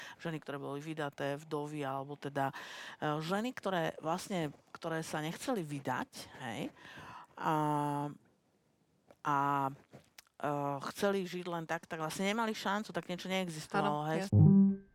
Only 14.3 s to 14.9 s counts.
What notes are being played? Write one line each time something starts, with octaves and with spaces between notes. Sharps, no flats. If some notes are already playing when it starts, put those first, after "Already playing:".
G#2
D#3
G3